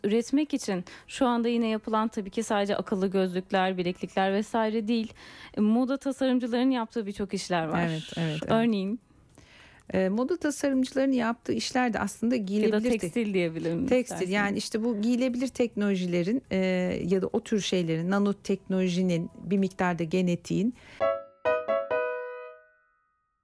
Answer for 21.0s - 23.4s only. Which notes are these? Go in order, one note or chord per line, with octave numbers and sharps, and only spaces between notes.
C#5 E5
B4 D#5
C#5 E5
B4 D#5